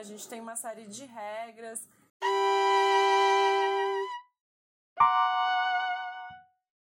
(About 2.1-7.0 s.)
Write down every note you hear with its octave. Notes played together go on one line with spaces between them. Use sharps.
E4 G4 G5 B5
F#5 A#5 C6 D6